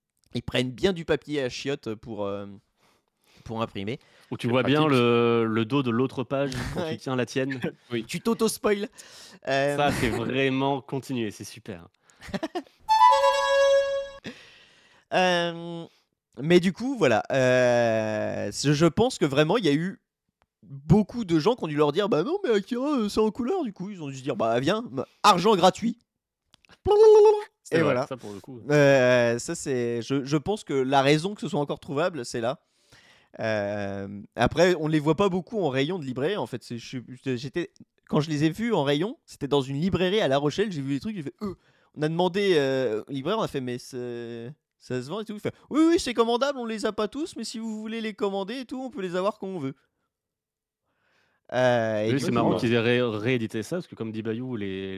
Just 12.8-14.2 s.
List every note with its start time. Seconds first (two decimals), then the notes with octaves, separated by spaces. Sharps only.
12.89 A5
13.00 B5
13.11 C#5
13.22 C#5
13.32 C#5